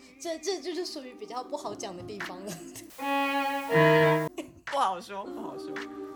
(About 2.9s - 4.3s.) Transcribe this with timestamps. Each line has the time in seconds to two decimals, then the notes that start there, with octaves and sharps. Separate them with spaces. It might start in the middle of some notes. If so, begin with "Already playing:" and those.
3.00 C#4
3.68 D#3 E4 A#4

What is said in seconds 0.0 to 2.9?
这这就是属于比较不好讲的地方了，